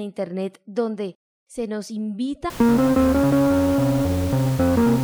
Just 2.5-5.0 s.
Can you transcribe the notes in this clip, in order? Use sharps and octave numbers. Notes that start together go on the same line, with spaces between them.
A#3
C#3
C4
D#2 C4
C#4
C#3
C#4
F2
C3
F2
C3
F2 C4
A#3
C3